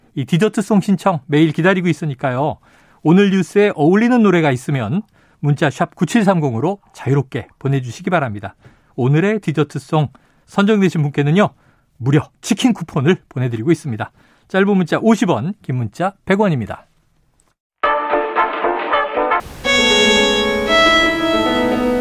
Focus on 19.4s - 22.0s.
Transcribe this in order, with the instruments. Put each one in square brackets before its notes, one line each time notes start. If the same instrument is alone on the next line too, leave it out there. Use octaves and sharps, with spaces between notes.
[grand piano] B3 [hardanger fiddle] C#5
[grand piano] A3
G#3
A3
C#4
[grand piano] D#4 [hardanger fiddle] E5
[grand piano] E4
E4
[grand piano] D#4 [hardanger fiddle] E5
[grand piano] A3
B3
D#4
B3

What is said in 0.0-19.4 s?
이 디저트송 신청 매일 기다리고 있으니까요. 오늘 뉴스에 어울리는 노래가 있으면 문자 샵 9730으로 자유롭게 보내주시기 바랍니다. 오늘의 디저트송 선정되신 분께는요. 무려 치킨 쿠폰을 보내드리고 있습니다. 짧은 문자 50원, 긴 문자 100원입니다.